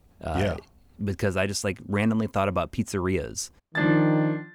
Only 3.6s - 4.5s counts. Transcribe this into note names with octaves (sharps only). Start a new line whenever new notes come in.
D#3 F3 D4 A6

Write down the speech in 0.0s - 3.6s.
Uh, Yeah. Because I just like randomly thought about Pizzarias.